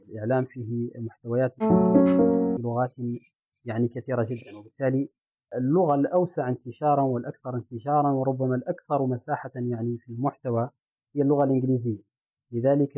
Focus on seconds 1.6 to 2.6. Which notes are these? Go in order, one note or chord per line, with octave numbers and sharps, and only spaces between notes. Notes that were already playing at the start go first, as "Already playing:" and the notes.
Already playing: A3
F#3
C#4
A#3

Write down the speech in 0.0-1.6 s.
الإعلام فيه محتويات